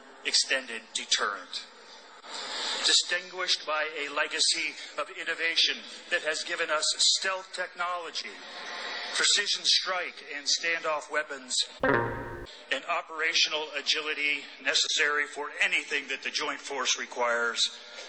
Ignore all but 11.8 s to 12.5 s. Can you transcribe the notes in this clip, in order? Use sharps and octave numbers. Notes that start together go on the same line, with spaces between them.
C4
C#3
A#2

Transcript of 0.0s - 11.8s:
extended deterrent distinguished by a legacy of innovation that has given us stealth technology, precision strike and standoff weapons,